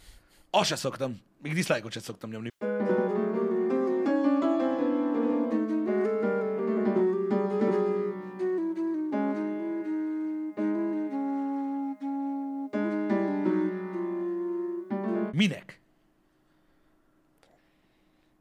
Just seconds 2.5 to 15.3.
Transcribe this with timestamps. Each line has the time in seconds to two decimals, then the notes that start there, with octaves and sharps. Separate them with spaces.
2.61 G#3 B4
2.80 G3
2.85 F#3 B4
2.97 G3
3.09 G#4
3.15 A3
3.34 A#3 G4
3.51 F#4
3.70 C4 G4
3.87 F#4
4.06 C#4 D#4
4.24 C#4 D4
4.42 C#4 E4
4.60 C4 C#4
4.78 B3 D4
5.14 A#3
5.23 B3
5.31 A#3
5.51 A3 D#4
5.68 D#4
5.86 G#3 F#4
6.05 A4
6.23 G3 A#4
6.41 A4
6.58 A#3 G4
6.67 A3
6.76 G#3 F#4
6.85 G3
6.95 F#3 F#4
7.13 G4
7.31 G3 G#4
7.50 G#4
7.60 G3 A4
7.67 F#3 G#4
8.39 F#4
8.58 E4
8.76 E4
8.94 D#4
9.12 G#3 C#4
9.35 D#4
9.59 E4
9.84 D#4
10.57 G#3 D#4
10.75 E4
10.93 D#4
11.10 C#4
12.01 C#4
12.73 G#3 D4
12.84 E4
12.91 D#4
13.09 G3 E4
13.28 D4
13.45 F#3 D#4
13.93 F4
14.90 G3
15.03 A3 F4
15.14 G#3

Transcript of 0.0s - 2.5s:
Azt sem szoktam. Még dislike-ot sem szoktam nyomni.